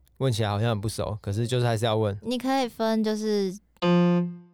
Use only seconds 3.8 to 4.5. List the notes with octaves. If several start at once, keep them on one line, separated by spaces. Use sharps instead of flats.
F3